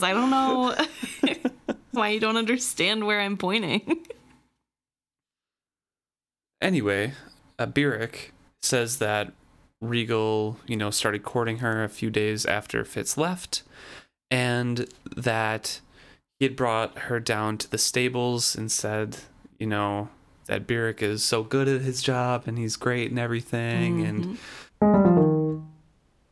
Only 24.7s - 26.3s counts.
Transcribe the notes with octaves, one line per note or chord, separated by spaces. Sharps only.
G#3
G3
F3
D#3